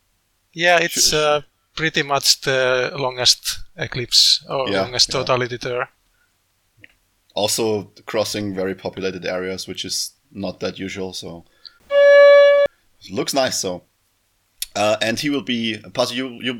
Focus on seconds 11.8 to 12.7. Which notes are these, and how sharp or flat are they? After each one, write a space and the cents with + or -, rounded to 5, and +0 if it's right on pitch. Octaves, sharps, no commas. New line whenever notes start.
C#5 +45